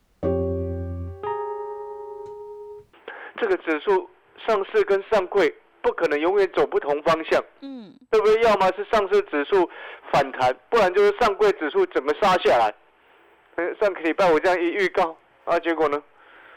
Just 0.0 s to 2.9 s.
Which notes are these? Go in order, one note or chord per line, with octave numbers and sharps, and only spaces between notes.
F2 G4 C#5
G#4 A#5